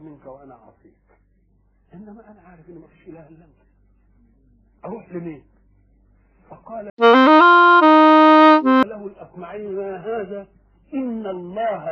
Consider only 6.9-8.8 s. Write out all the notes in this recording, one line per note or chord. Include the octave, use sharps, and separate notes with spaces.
A#3
C4
D#4
F4
D#4
C4